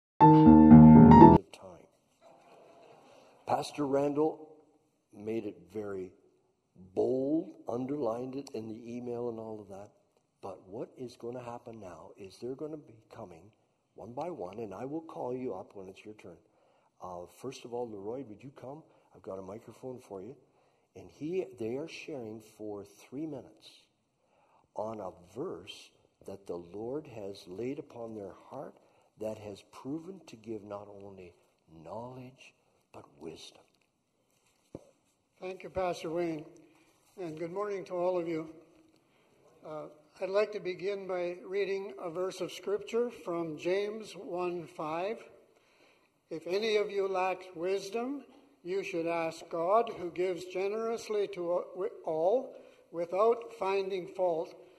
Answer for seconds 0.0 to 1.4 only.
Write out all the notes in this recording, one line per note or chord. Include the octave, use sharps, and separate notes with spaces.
D#3 A5
D#2
D#2
E1
A#5
E3 A5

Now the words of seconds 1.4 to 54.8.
of time. Pastor Randall made it very bold, underlined it in the email and all of that. But what is going to happen now is they're going to be coming one by one, and I will call you up when it's your turn. Uh, first of all, Leroy, would you come? I've got a microphone for you. And he, they are sharing for three minutes on a verse that the Lord has laid upon their heart that has proven to give not only knowledge, but wisdom. Thank you, Pastor Wayne and good morning to all of you. Uh, I'd like to begin by reading a verse of Scripture from James 1 5. If any of you lacks wisdom, you should ask God, who gives generously to all without finding fault,